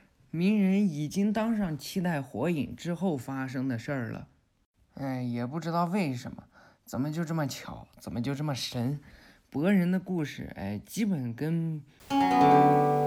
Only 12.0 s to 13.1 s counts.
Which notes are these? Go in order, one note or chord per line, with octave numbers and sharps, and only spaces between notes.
C#4
F#3
B3
D3
G4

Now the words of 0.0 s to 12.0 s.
鸣人已经当上七代火影之后发生的事儿了。哎，也不知道为什么，怎么就这么巧，怎么就这么神？博人的故事，哎，基本跟